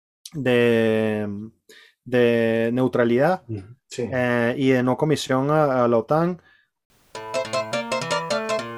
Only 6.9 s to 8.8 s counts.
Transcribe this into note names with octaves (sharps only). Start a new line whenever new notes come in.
A2
C5 E5
A2
C5 E5
A#3 D5 F5
C5 E5
E3
A#4 D5
A3 D5 F5
C5 E5
A#2